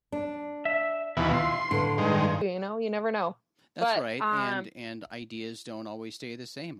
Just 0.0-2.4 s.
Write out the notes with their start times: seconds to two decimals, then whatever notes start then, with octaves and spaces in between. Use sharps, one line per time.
0.12 D4
0.65 E5
1.17 D#2 B2 E3 E4 F4
1.33 C6
1.71 A2 D3 B4 F5
1.98 G2 D#3 G#3